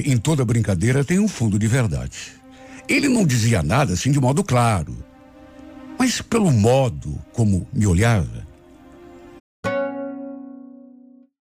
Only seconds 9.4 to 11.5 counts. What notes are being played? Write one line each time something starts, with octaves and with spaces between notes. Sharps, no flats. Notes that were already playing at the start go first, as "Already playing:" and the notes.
B3 C#4